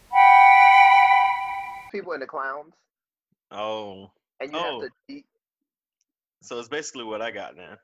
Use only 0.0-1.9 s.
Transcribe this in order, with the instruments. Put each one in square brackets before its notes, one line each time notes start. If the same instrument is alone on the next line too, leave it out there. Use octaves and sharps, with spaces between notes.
[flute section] F#5 G5 B5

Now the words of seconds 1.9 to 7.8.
people into clowns Oh, and you Oh. have to eat. so it's basically what I got now.